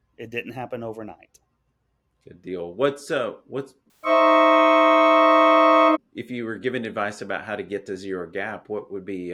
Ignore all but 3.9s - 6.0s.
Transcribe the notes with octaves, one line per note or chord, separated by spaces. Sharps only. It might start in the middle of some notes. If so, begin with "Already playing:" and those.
D#4 C5 D#5 E5 C#6